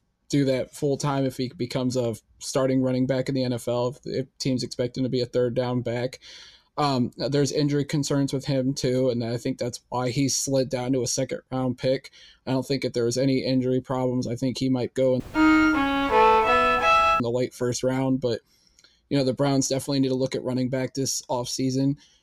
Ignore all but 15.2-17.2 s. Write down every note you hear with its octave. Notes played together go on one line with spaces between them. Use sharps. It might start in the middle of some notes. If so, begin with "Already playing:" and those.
D#4 F6
C#4
A3 B4
B3 E5
E5 G#5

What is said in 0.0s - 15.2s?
do that full time if he becomes a starting running back in the NFL. If, if teams expect him to be a third down back. Um, there's injury concerns with him too, and I think that's why he slid down to a second round pick. I don't think if there was any injury problems, I think he might go in